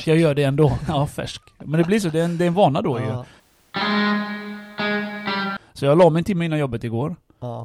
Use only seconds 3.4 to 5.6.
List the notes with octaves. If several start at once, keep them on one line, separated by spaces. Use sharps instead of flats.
G3
G#3
G#3
G3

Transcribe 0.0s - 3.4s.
att jag gör det ändå. Ja, färsk. Men det blir så, det är en, det är en vana då ju. ja,